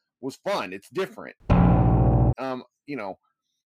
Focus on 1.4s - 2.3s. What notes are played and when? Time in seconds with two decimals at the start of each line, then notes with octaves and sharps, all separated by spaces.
1.50 F1 A#1